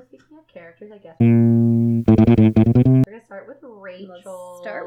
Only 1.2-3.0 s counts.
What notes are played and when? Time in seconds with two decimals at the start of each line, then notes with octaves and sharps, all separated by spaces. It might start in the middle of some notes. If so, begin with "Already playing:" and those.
Already playing: A#2
2.08 A2
2.18 A2
2.27 A#2
2.38 A2
2.56 A2
2.66 A#2
2.75 B2
2.85 C3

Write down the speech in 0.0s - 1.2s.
speaking of characters, I guess